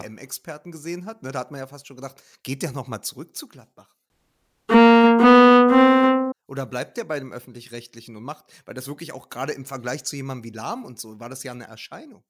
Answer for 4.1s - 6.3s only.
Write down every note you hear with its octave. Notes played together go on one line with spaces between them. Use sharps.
A#3
B3
C4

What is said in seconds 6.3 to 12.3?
Oder bleibt der bei dem öffentlich-rechtlichen und macht, weil das wirklich auch gerade im Vergleich zu jemandem wie Lahm und so, war das ja eine Erscheinung.